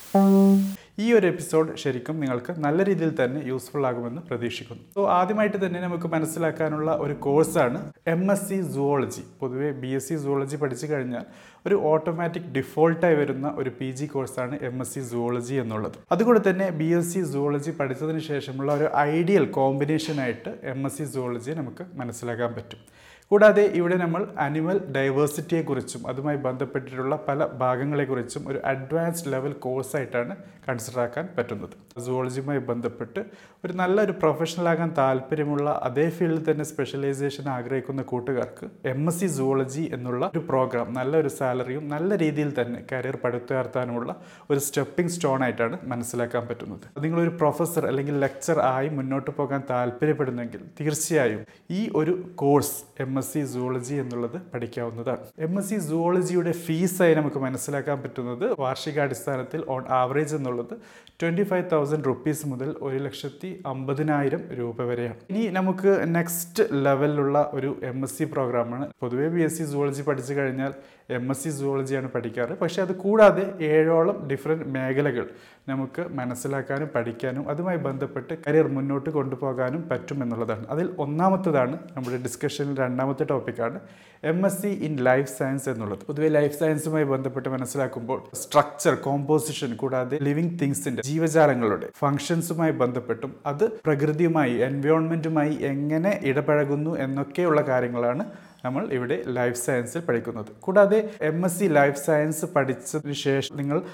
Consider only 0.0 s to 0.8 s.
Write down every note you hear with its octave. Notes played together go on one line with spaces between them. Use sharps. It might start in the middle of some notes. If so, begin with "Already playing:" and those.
G3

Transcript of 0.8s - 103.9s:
ഈ ഒരു എപ്പിസോഡ് ശരിക്കും നിങ്ങൾക്ക് നല്ല രീതിയിൽ തന്നെ യൂസ്ഫുൾ ആകുമെന്ന് പ്രതീക്ഷിക്കുന്നു. സോ ആദ്യമായിട്ട് തന്നെ നമുക്ക് മനസ്സിലാക്കാനുള്ള ഒരു കോഴ്സാണ് എം എസ് സി സുവോളജി പൊതുവെ ബി എസ് സി സുവോളജി പഠിച്ചു കഴിഞ്ഞാൽ ഒരു ഓട്ടോമാറ്റിക് ഡിഫോൾട്ടായി വരുന്ന ഒരു പി ജി കോഴ്സാണ് എം എസ് സി സുവോളജി എന്നുള്ളത്. അതുകൊണ്ട് തന്നെ ബി എസ് സി സുവോളജി പഠിച്ചതിന് ശേഷമുള്ള ഒരു ഐഡിയൽ കോമ്പിനേഷനായിട്ട് എം എസ് സി സുവോളജിയെ നമുക്ക് മനസ്സിലാക്കാൻ പറ്റും. കൂടാതെ ഇവിടെ നമ്മൾ അനിമൽ ഡൈവേഴ്സിറ്റിയെക്കുറിച്ചും അതുമായി ബന്ധപ്പെട്ടിട്ടുള്ള പല ഭാഗങ്ങളെക്കുറിച്ചും ഒരു അഡ്വാൻസ്ഡ് ലെവൽ കോഴ്സായിട്ടാണ് കൺസിഡർ ആക്കാൻ പറ്റുന്നത്. സുവോളജിയുമായി ബന്ധപ്പെട്ട് ഒരു നല്ലൊരു പ്രൊഫഷണൽ ആകാൻ താല്പര്യമുള്ള അതേ ഫീൽഡിൽ തന്നെ സ്പെഷ്യലൈസേഷൻ ആഗ്രഹിക്കുന്ന കൂട്ടുകാർക്ക് എം എസ് സി സുവോളജി എന്നുള്ള ഒരു പ്രോഗ്രാം നല്ലൊരു സാലറിയും നല്ല രീതിയിൽ തന്നെ കരിയർ പടുത്തുയർത്താനുമുള്ള ഒരു സ്റ്റെപ്പിംഗ് സ്റ്റോൺ ആയിട്ടാണ് മനസ്സിലാക്കാൻ പറ്റുന്നത്. നിങ്ങളൊരു പ്രൊഫസർ അല്ലെങ്കിൽ ലെക്ചർ ആയി മുന്നോട്ട് പോകാൻ താല്പര്യപ്പെടുന്നെങ്കിൽ തീർച്ചയായും ഈ ഒരു course M S C zoology എന്നുള്ളത് പഠിക്കാവുന്നതാണ്. എം എസ് സി സുവോളജിയുടെ ഫീസായി നമുക്ക് മനസ്സിലാക്കാൻ പറ്റുന്നത് വാർഷികാടിസ്ഥാനത്തിൽ ഓൺ ആവറേജ് എന്നുള്ളത് ട്വന്റി ഫൈവ് തൗസൻഡ് റുപ്പീസ് മുതൽ ഒരു ലക്ഷത്തി അമ്പതിനായിരം രൂപ വരെയാണ്. ഇനി നമുക്ക് നെക്സ്റ്റ് ലെവലിലുള്ള ഒരു എം എസ് സി പ്രോഗ്രാമാണ് പൊതുവെ ബി എസ് സി സുവോളജി പഠിച്ചു കഴിഞ്ഞാൽ എം എസ് സി സുവോളജിയാണ് പഠിക്കാറ്. പക്ഷേ അത് കൂടാതെ ഏഴോളം ഡിഫറെന്റ് മേഖലകൾ നമുക്ക് മനസ്സിലാക്കാനും പഠിക്കാനും അതുമായി ബന്ധപ്പെട്ട് കരിയർ മുന്നോട്ട് കൊണ്ടുപോകാനും പറ്റും എന്നുള്ളതാണ്. അതിൽ ഒന്നാമത്തതാണ് നമ്മുടെ ഡിസ്കഷനിൽ രണ്ടാമത്തെ ടോപ്പിക്കാണ് M S C in life science എന്നുള്ളത്. പൊതുവെ ലൈഫ് സയൻസുമായി ബന്ധപ്പെട്ട് മനസ്സിലാക്കുമ്പോൾ സ്ട്രക്ചർ കോമ്പോസിഷൻ കൂടാതെ ലിവിങ് തിങ്സിന്റെ ജീവജാലങ്ങളുടെ ഫങ്ഷൻസുമായി ബന്ധപ്പെട്ടും അത് പ്രകൃതിയുമായി എൻവയോൺമെന്റുമായി എങ്ങനെ ഇടപഴകുന്നു എന്നൊക്കെയുള്ള കാര്യങ്ങളാണ് നമ്മൾ ഇവിടെ ലൈഫ് സയൻസിൽ പഠിക്കുന്നത്. കൂടാതെ M S C life science പഠിച്ചതിന് ശേഷം നിങ്ങൾ